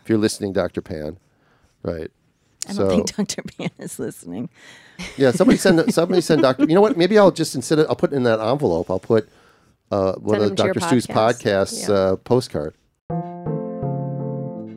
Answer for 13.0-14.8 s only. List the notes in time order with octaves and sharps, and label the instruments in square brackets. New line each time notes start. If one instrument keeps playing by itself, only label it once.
[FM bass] E3 [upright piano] F3
[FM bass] D#3 [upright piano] A3 C4
[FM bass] C#3 [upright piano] F3
[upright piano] A3 C4
A2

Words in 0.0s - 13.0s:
if you're listening, Dr. Pan, right? I don't think dr pan is listening Yeah, somebody send somebody send Doctor. You know what? Maybe I'll just instead of I'll put it in that envelope. I'll put uh, one Send of them to your Doctor Stu's podcast. podcasts Yeah. uh, postcard.